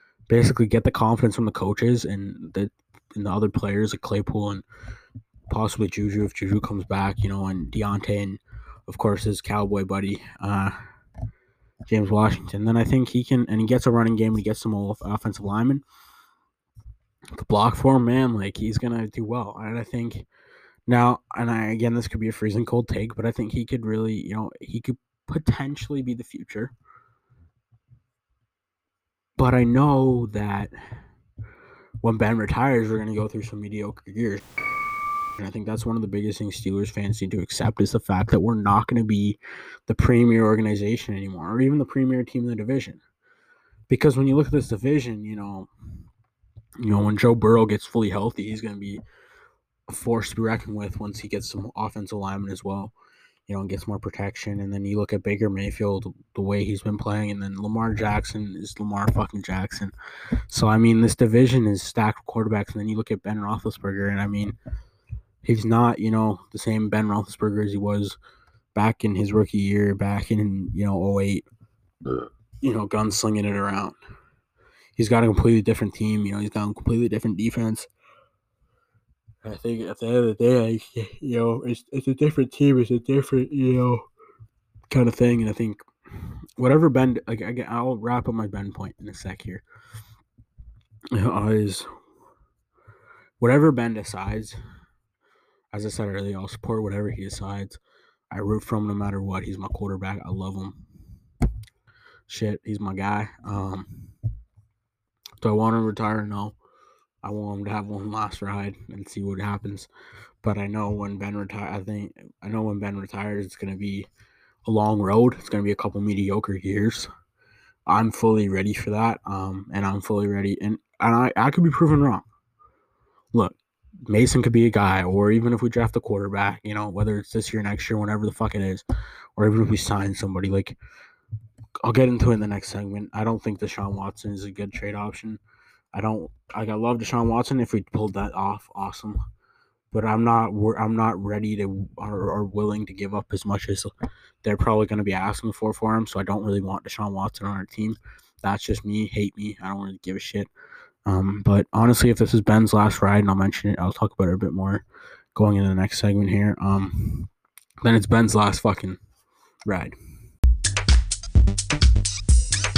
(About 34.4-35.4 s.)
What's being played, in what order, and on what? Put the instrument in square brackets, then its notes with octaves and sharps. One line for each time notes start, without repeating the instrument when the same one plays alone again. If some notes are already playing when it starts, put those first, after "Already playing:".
[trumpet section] D6 [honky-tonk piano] C#7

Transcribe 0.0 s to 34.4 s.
basically get the confidence from the coaches and the and the other players like Claypool and possibly Juju if Juju comes back, you know, and Diontae and of course his cowboy buddy. Uh, James Washington. Then I think he can, and he gets a running game. And he gets some offensive linemen. The block for him, man, like he's gonna do well. And I think now, and I again, this could be a freezing cold take, but I think he could really, you know, he could potentially be the future. But I know that when Ben retires, we're going to go through some mediocre years.